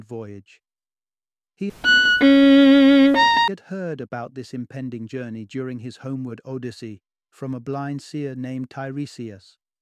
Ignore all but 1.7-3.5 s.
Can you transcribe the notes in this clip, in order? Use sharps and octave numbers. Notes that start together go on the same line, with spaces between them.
F#6
C#4
A#5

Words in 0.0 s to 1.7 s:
voyage. He